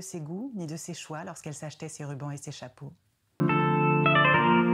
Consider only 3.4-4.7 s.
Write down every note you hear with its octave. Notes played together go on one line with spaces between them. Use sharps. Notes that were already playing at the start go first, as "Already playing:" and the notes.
Already playing: D3 F3 A3 C4
A4
E5
D5
C5
F3 A#3 A#4